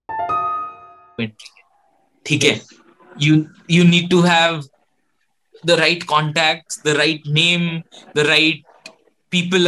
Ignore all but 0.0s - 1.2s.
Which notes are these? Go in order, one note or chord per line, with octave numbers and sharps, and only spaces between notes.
A5
F5
D#6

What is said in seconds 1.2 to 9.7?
एंट्री है. ठीक है? You you need to have the right contact the right name the right people